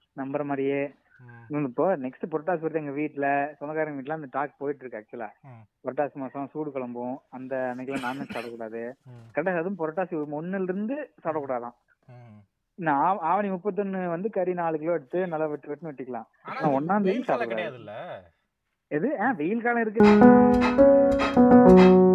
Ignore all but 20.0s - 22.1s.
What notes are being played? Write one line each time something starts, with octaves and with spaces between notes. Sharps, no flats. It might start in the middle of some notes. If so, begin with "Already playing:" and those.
Already playing: G#3
B3
C#4
B3
B3
F#3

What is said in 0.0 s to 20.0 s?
நம்புற மாதிரியே இப்போ நெக்ஸ்ட் புரட்டாசி வருது எங்க வீட்ல சொந்தக்காரங்க வீட்ல அந்த டாக் போயிட்டு இருக்கு ஆக்சுவலா. புரட்டாசி மாசம் சூடு கிளம்பும். அந்த அன்னைக்கெல்லாம் நான்வெஜ் சாப்பிடக்கூடாது. கரெக்டா அதுவும் புரட்டாசி ஒண்ணுல இருந்து சாப்பிடக்கூடாதான். நான் ஆவணி முப்பத்தொன்னு வந்து கறி நாலு கிலோ எடுத்து நல்லா வெட்டு வெட்டு வெட்டிக்கலாம். ஆனா ஒண்ணாம் தேதி சாப்பிடக்கூடாது. எது? ஆ வெயில் காலம் இருக்கு.